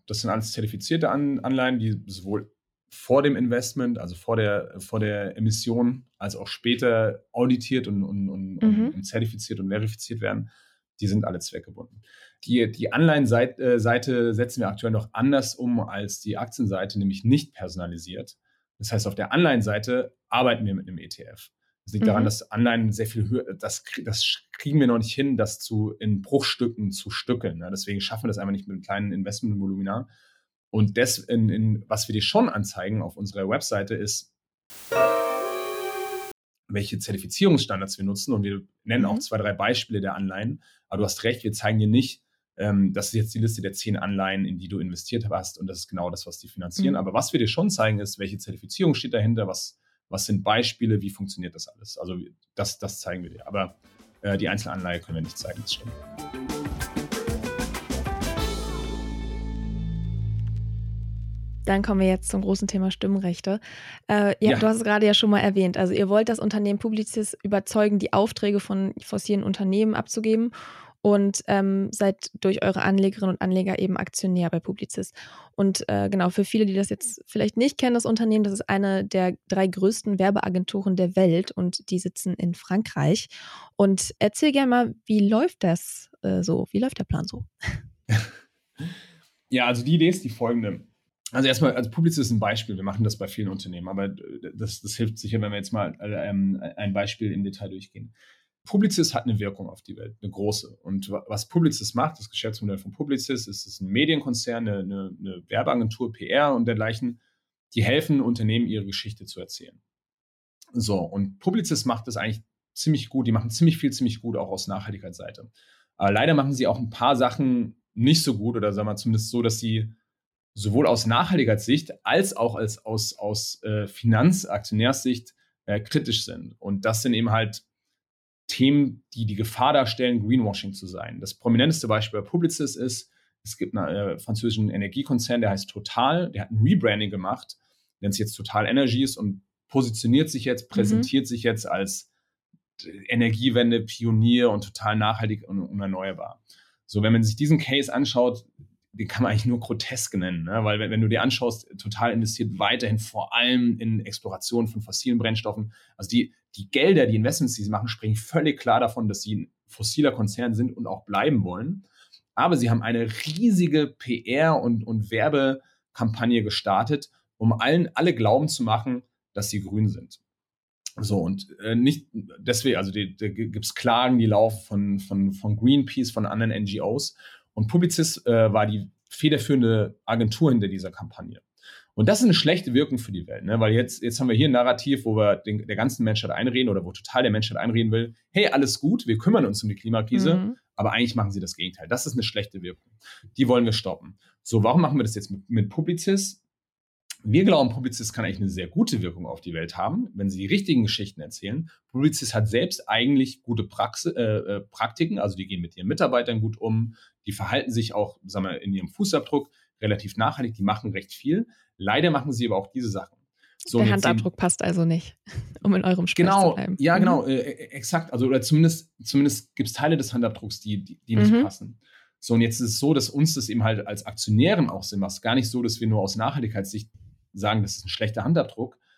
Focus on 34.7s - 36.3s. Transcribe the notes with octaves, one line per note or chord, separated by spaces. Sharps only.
C4 D#4 A#4 C#5 E5 D6
F#4 G#4 G5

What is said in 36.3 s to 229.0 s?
welche Zertifizierungsstandards wir nutzen. Und wir nennen mhm. auch zwei, drei Beispiele der Anleihen. Aber du hast recht, wir zeigen dir nicht, ähm, das ist jetzt die Liste der zehn Anleihen, in die du investiert hast. Und das ist genau das, was die finanzieren. Mhm. Aber was wir dir schon zeigen, ist, welche Zertifizierung steht dahinter, was, was sind Beispiele, wie funktioniert das alles? Also das, das zeigen wir dir. Aber äh, die Einzelanleihe können wir nicht zeigen, das stimmt. Dann kommen wir jetzt zum großen Thema Stimmrechte. Äh, ja, ja, Du hast es gerade ja schon mal erwähnt. Also ihr wollt das Unternehmen Publicis überzeugen, die Aufträge von fossilen Unternehmen abzugeben und ähm, seid durch eure Anlegerinnen und Anleger eben Aktionär bei Publicis. Und äh, genau, für viele, die das jetzt vielleicht nicht kennen, das Unternehmen, das ist eine der drei größten Werbeagenturen der Welt und die sitzen in Frankreich. Und erzähl gerne mal, wie läuft das äh, so? Wie läuft der Plan so? Ja, also die Idee ist die folgende. Also erstmal, also Publicis ist ein Beispiel, wir machen das bei vielen Unternehmen, aber das, das hilft sicher, wenn wir jetzt mal äh, ähm, ein Beispiel im Detail durchgehen. Publicis hat eine Wirkung auf die Welt, eine große. Und was Publicis macht, das Geschäftsmodell von Publicis, ist es ein Medienkonzern, eine, eine, eine Werbeagentur, PR und dergleichen, die helfen Unternehmen, ihre Geschichte zu erzählen. So, und Publicis macht das eigentlich ziemlich gut. Die machen ziemlich viel, ziemlich gut, auch aus Nachhaltigkeitsseite. Aber leider machen sie auch ein paar Sachen nicht so gut oder sagen wir zumindest so, dass sie sowohl aus Nachhaltigkeitssicht als auch als aus, aus äh, Finanzaktionärssicht äh, kritisch sind. Und das sind eben halt Themen, die die Gefahr darstellen, Greenwashing zu sein. Das prominenteste Beispiel bei Publicis ist, es gibt einen äh, französischen Energiekonzern, der heißt Total, der hat ein Rebranding gemacht, nennt sich jetzt Total Energies und positioniert sich jetzt, präsentiert mhm. sich jetzt als Energiewende, Pionier und total nachhaltig und unerneuerbar. So, wenn man sich diesen Case anschaut, den kann man eigentlich nur grotesk nennen, ne? weil wenn, wenn, du dir anschaust, total investiert weiterhin vor allem in Exploration von fossilen Brennstoffen. Also die, die Gelder, die Investments, die sie machen, sprechen völlig klar davon, dass sie ein fossiler Konzern sind und auch bleiben wollen. Aber sie haben eine riesige PR- und, und Werbekampagne gestartet, um allen alle glauben zu machen, dass sie grün sind. So, und äh, nicht deswegen, also da gibt es Klagen, die laufen von, von, von Greenpeace, von anderen NGOs. Und Publicis äh, war die federführende Agentur hinter dieser Kampagne. Und das ist eine schlechte Wirkung für die Welt, ne? weil jetzt, jetzt haben wir hier ein Narrativ, wo wir den, der ganzen Menschheit einreden oder wo total der Menschheit einreden will, hey, alles gut, wir kümmern uns um die Klimakrise, mhm. aber eigentlich machen sie das Gegenteil. Das ist eine schlechte Wirkung. Die wollen wir stoppen. So, warum machen wir das jetzt mit, mit Publicis? Wir glauben, Publicis kann eigentlich eine sehr gute Wirkung auf die Welt haben, wenn sie die richtigen Geschichten erzählen. Publicis hat selbst eigentlich gute Praxi äh, äh, Praktiken, also die gehen mit ihren Mitarbeitern gut um, die verhalten sich auch, sagen wir, in ihrem Fußabdruck relativ nachhaltig, die machen recht viel. Leider machen sie aber auch diese Sachen. So, Der Handabdruck passt also nicht, um in eurem Sprech genau, zu bleiben. Ja, mhm. genau, äh, exakt. Also oder zumindest, zumindest gibt es Teile des Handabdrucks, die, die, die nicht mhm. passen. So, und jetzt ist es so, dass uns das eben halt als Aktionären auch Sinn macht. Gar nicht so, dass wir nur aus Nachhaltigkeitssicht sagen, das ist ein schlechter Handabdruck,